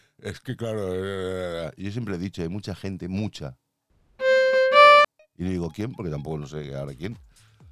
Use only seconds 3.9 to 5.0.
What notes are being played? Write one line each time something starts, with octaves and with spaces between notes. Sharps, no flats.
C5
D5